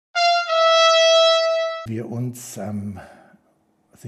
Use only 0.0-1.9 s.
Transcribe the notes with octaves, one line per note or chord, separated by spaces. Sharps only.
F5
E5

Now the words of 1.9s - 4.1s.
wir uns, ähm, also